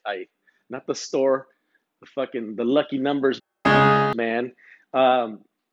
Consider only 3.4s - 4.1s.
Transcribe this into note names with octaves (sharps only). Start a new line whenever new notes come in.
C#3 G#3 G#4